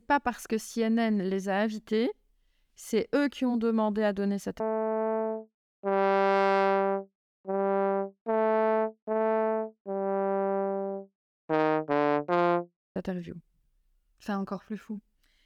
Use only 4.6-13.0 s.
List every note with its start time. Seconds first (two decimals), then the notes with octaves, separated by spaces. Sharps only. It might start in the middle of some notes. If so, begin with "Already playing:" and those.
Already playing: A3
5.86 G3
7.47 G3
8.28 A3
9.08 A3
9.88 G3
11.50 D#3
11.89 D3
12.29 F3